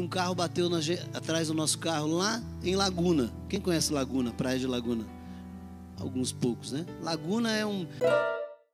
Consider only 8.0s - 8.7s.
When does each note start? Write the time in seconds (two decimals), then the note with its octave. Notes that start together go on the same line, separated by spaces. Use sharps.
8.01 B4
8.04 E5
8.07 A#4
8.10 D5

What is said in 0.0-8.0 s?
um carro bateu na, atrás do nosso carro lá em Laguna. Quem conhece Laguna, praia de Laguna? Alguns poucos, né? Laguna é um.